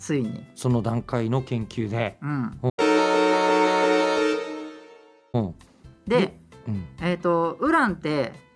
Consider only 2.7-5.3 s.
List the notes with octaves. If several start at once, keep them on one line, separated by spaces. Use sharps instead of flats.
F#3 D#4 A4 A#4